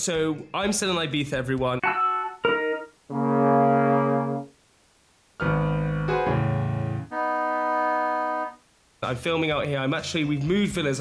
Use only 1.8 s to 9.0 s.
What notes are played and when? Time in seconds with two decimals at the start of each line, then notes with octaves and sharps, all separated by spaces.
1.84 F#4 A5 E6
2.45 D#4 A#4
3.11 C#3 A#3
5.40 G#1 B3 F6
6.08 F#4 G#4 B4 C5
6.26 E2 A2 C#3
7.11 B3 D#4